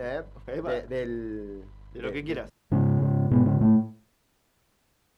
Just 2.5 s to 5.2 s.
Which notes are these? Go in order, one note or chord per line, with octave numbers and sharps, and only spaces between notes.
G#2 C#3 C#4
G#2
G#2 B2 B3
C#3 C#4
A2 A3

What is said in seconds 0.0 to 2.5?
Eh, de, del, De lo que quieras.